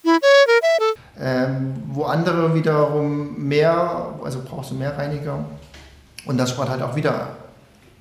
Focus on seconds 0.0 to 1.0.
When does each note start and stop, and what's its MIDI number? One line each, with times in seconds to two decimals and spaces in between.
0.05 0.17 64
0.22 0.46 73
0.47 0.58 70
0.62 0.78 76
0.80 0.90 69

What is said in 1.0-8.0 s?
Ähm, wo andere wiederum mehr, also brauchst du mehr Reiniger. Und das spart halt auch wieder